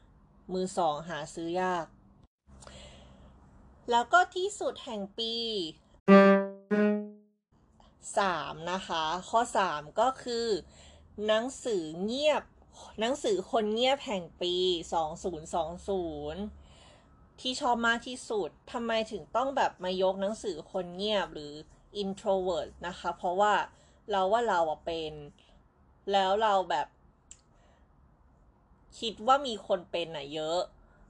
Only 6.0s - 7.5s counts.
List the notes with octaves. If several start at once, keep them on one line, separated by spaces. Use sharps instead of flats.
G3
G#3